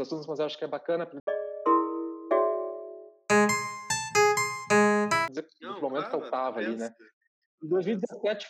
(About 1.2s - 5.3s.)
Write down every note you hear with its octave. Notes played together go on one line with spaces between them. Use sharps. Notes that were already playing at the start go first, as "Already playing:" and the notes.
G#4 D5 D#5
E4 G#4 A#4 C6 D#6
F#4 G#4 C#5 D5 E5 G5
G#3
C6
A5
G#4
C6
G#3
E4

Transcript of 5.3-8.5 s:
dizer Não, momento que eu estava ali, né? 2017